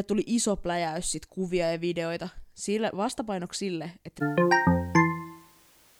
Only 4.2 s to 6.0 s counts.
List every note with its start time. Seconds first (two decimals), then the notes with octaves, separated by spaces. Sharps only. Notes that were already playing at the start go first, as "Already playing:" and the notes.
Already playing: D3 F5 A5
4.38 F3
4.51 G5 A#5
4.67 F2
4.95 E3 A5 C6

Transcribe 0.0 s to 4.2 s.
tuli iso pläjäys sit kuvia ja videoita. Sille, vastapainoksi sille, että